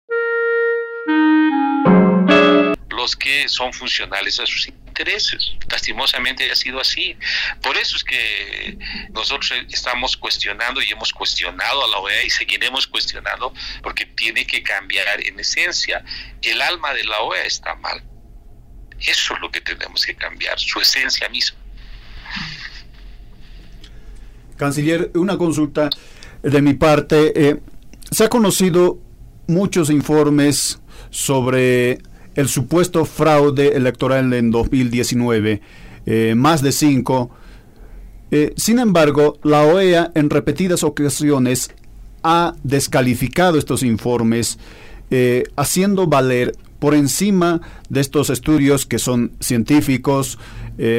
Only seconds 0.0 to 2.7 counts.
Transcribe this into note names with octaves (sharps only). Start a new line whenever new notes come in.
A#4
D#4
C#4
F#3 G#3 C5
D4 G#4 C#5 E5